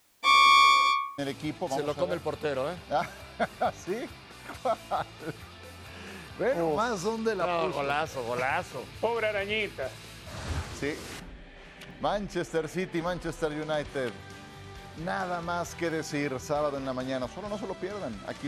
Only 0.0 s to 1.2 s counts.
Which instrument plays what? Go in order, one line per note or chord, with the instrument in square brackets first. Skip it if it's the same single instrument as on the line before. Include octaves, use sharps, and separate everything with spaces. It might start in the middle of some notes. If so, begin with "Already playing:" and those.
[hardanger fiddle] C#6 D6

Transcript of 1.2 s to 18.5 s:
el equipo. Se lo come el portero, ¿eh? ¿Sí? bueno, Uf. más donde la No, puso. golazo, golazo. Pobre arañita. Sí. Manchester City, Manchester United. Nada más que decir sábado en la mañana. Solo no se lo pierdan. Aquí